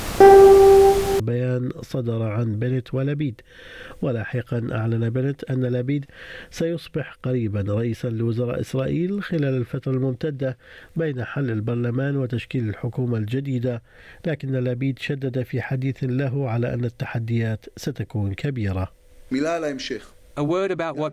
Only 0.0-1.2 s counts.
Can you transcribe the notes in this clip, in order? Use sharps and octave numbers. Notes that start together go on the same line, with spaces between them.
G4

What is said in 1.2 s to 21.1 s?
بيان صدر عن بنت ولبيد. ولاحقا أعلن بنت أن لبيد سيصبح قريبا رئيسا لوزراء إسرائيل خلال الفترة الممتدة بين حل البرلمان وتشكيل الحكومة الجديدة. لكن لبيد شدد في حديث له على أن التحديات ستكون كبيرة. A word about what